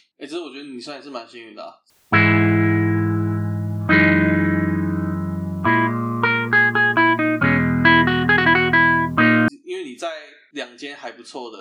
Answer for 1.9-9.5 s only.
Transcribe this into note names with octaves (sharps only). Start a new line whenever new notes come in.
G#2 E3 G#3 E4
F#2 E3 G#3 D#4
A#2 G#3 E4
A#4
G#4
G#4
E4
D#4
E2 B2 G#3 C#4
E4
F#4
G#4
F#4
E4
F#4
E4
A#2 A#3 D#4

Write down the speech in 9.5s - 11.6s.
因为你在两间还不错的。